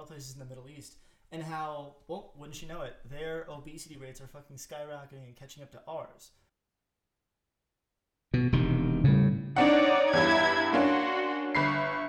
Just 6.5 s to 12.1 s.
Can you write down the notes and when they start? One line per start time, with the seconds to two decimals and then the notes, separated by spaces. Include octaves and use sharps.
8.34 B2
8.52 E1 C3 D#3
9.04 A2 C#3 G3
9.56 C4 D4 D#4 C#5 D5 F#5
10.13 E2 G2 E4 G#6
10.73 A#3 C#4 D4 F#4 C6
11.55 G1 B5 C#6 C7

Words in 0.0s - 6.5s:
of places in the Middle East, and how, well, wouldn't you know it, their obesity rates are fucking skyrocketing and catching up to ours